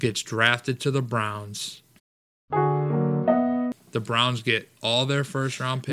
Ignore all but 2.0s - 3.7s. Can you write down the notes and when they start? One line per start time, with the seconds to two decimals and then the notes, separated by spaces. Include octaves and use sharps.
2.52 D3 F#4 G#4
2.90 F#3 A#3
3.28 B3 D#5 E5 F#5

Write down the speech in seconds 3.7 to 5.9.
The Browns get all their first round picks.